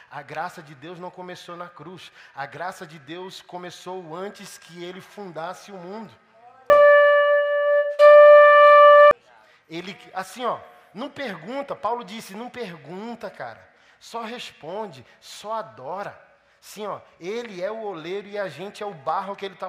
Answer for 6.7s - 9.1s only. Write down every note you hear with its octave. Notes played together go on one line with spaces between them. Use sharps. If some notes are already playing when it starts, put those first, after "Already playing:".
Already playing: D5
D5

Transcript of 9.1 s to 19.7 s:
Ele, assim, ó, não pergunta. Paulo disse: não pergunta, cara. Só responde, só adora. Sim, ó, ele é o oleiro e a gente é o barro que ele está